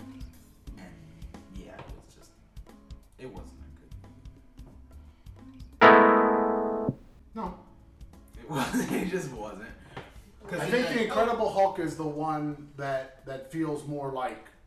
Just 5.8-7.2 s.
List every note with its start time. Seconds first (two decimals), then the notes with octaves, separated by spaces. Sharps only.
5.81 G#3 A3 B3 E4 G#4 A#4